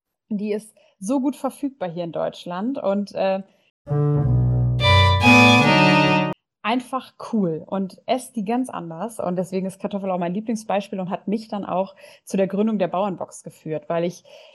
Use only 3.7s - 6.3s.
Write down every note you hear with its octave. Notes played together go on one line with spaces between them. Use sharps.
D3
B1
F#2 D5 B5
A2 B3 D5 G#5
D3 F#3 D4 D#4